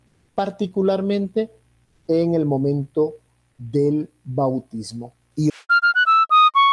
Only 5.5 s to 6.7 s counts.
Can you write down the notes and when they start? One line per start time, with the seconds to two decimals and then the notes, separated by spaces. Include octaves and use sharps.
5.70 F6
5.83 F6
5.95 F#6
6.06 E6
6.30 D#6
6.55 C#6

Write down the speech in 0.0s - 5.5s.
particularmente en el momento del bautismo. Y